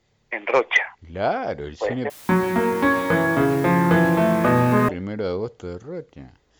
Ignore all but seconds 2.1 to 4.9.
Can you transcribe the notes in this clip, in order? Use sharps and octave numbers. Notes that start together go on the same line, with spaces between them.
F#3
A#3
C#4
E3
C#3
F3
E3
A3
B2
G#3